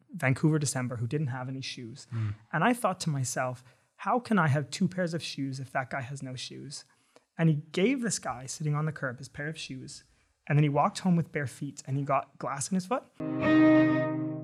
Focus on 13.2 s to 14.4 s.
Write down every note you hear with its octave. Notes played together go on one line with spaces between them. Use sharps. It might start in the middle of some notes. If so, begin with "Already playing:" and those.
Already playing: C3 D#3
D#4